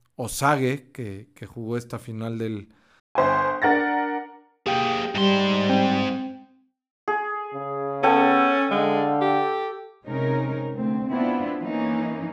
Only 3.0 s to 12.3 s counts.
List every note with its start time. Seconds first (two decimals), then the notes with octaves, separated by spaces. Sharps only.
3.15 G1 C5 G5 G#5
3.62 D4 A#4 F#5 A6 A#6
4.67 A#3 G4 G#4 G5
5.15 G#2 G3 C6
5.69 C4 G5
7.08 G#4
7.54 C#3
8.03 B3 C#4 A4 G5
8.71 D3 G#3 F5
9.21 G4
10.06 C3 G#3 C#4 D#4 A#4
10.76 D2 C4
11.11 B3 C4 D4 E4 F4
11.61 E3 A#3 C#4 D#4